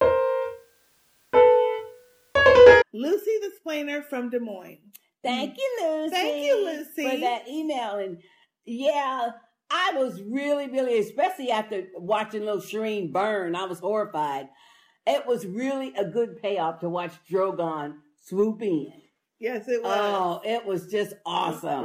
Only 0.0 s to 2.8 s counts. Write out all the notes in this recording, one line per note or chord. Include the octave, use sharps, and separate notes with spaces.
A#4 C5
A4 B4
C#5
C5
B4
G#4 A#4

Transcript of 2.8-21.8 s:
Lucy the Splainer from Des Moines. Thank you, Lucy. Thank you, Lucy. for that email. And yeah, I was really, really, especially after watching little Shireen burn, I was horrified. It was really a good payoff to watch Drogon swoop in. Yes, it was. Oh, it was just awesome.